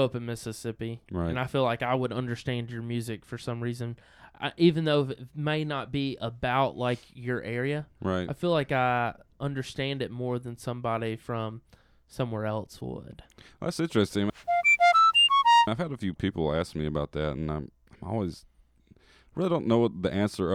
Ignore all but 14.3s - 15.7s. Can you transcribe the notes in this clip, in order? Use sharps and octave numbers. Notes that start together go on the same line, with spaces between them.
F5
D7
F5
E6
F7
C#6
A#5